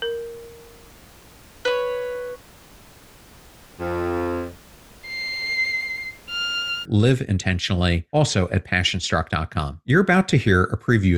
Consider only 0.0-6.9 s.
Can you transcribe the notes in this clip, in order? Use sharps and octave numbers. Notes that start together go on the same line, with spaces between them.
A#4
B4 C#5
F2
C7
F6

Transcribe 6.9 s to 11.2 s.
Live Intentionally, also at passionstruck.com. You're about to hear a preview